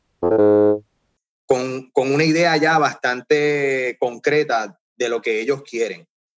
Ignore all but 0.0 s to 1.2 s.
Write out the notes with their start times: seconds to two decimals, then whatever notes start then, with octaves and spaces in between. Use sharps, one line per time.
0.23 F2
0.31 A2
0.38 G#2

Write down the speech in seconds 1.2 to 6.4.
con, con una idea ya bastante concreta de lo que ellos quieren